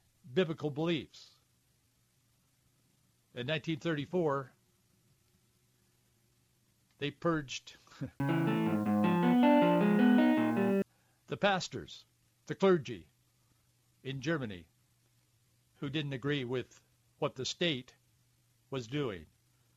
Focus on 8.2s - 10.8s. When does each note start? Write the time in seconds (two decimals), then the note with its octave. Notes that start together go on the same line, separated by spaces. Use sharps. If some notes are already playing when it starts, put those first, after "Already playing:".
Already playing: C#3
8.29 E3
8.47 A3
8.66 G#2
8.86 G#2
9.04 F3
9.23 B3
9.43 D4
9.62 F3
9.81 G#3
9.99 B3
10.18 D#4
10.37 A#2
10.57 G3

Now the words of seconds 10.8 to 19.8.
the pastors, the clergy in Germany who didn't agree with what the state was doing.